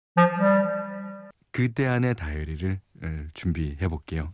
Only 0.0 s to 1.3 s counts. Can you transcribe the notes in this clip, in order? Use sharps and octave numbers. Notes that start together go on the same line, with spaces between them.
F3
G3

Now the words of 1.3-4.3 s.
그때 안의 다이어리를 준비해 볼게요.